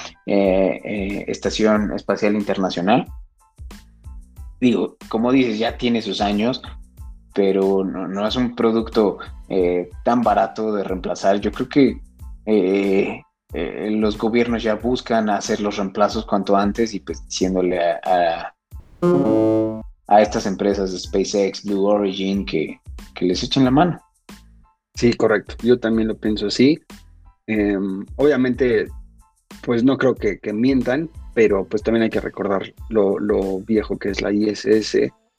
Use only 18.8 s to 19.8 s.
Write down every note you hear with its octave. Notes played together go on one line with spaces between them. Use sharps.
F3
C#3
A2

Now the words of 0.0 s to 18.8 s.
eh, eh, Estación Espacial Internacional. Digo, como dices, ya tiene sus años, pero no, es un producto eh, tan barato de reemplazar. Yo creo que los gobiernos ya buscan hacer los reemplazos cuanto antes y pues diciéndole a